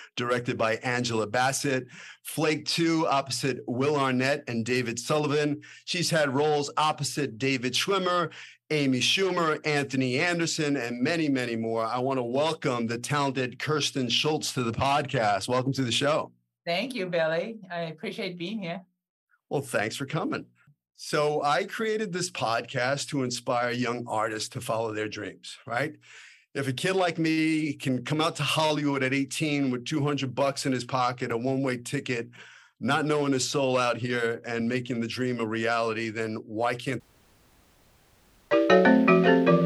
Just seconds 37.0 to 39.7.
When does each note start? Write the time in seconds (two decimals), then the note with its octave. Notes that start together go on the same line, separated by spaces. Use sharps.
38.51 E4 G4 A#4 D5
38.70 F#3 F#4 A4 C#5 F5 G#5
38.85 A3 C4 C5 E5
39.08 F3 F#4 E5
39.24 C4 G4 A4 C5 F5
39.46 E3 F3 F4 A#4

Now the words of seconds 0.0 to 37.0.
directed by Angela Bassett, Flaked 2, opposite Will Arnett and David Sullivan. She's had roles opposite David Schwimmer, Amy Schumer, Anthony Anderson, and many, many more. I want to welcome the talented Kirsten Schultz to the podcast. Welcome to the show. Thank you, Billy. I appreciate being here. Well, thanks for coming. So I created this podcast to inspire young artists to follow their dreams, right? If a kid like me can come out to Hollywood at 18 with 200 bucks in his pocket, a one-way ticket, not knowing his soul out here and making the dream a reality, then why can't